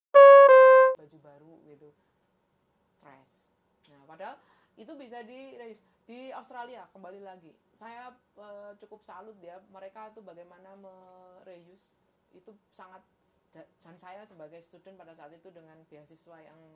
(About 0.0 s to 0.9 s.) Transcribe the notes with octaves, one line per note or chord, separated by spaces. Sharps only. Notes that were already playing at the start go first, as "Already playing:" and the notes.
C#5
C5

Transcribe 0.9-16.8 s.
baju baru gitu. Stress. Nah padahal itu bisa di di Australia kembali lagi. Saya eh, cukup salut ya mereka tuh bagaimana mereuse itu sangat dan saya sebagai student pada saat itu dengan beasiswa yang